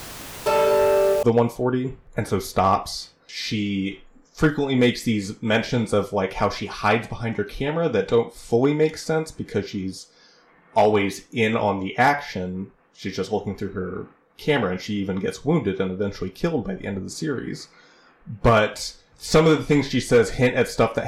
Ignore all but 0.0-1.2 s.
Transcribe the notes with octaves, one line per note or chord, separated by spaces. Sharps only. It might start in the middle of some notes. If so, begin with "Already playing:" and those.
G3 A4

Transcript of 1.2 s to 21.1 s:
the 140, and so stops. She frequently makes these mentions of like how she hides behind her camera that don't fully make sense because she's always in on the action. She's just looking through her camera and she even gets wounded and eventually killed by the end of the series. But some of the things she says hint at stuff that